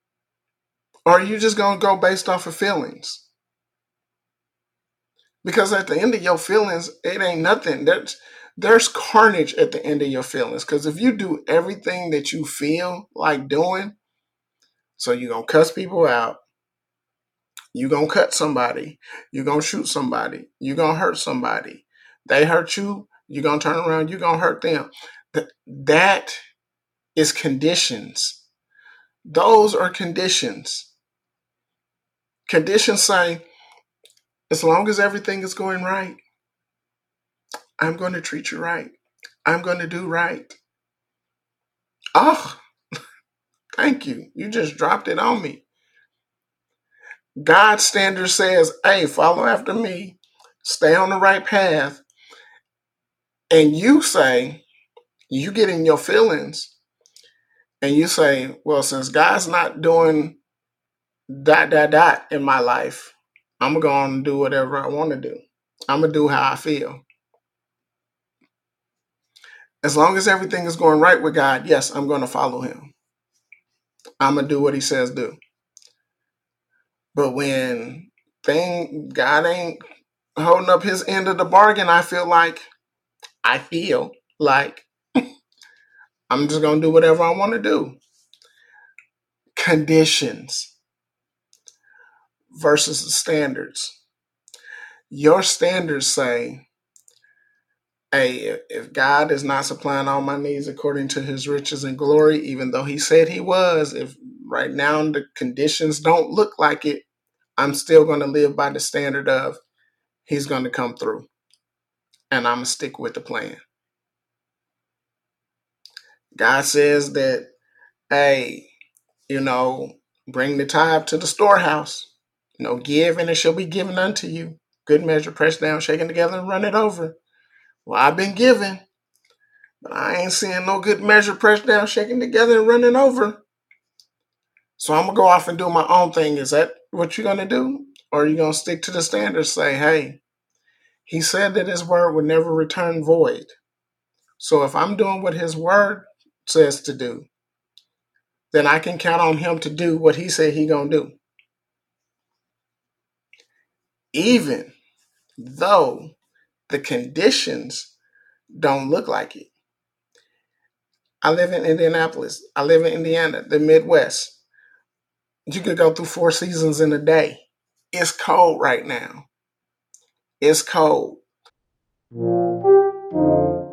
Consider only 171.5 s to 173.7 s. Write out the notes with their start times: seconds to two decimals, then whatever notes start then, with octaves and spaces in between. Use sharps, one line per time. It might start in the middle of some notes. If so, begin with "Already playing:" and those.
172.13 A#2 F3
172.63 G4
173.12 F2 D3 F3 D#4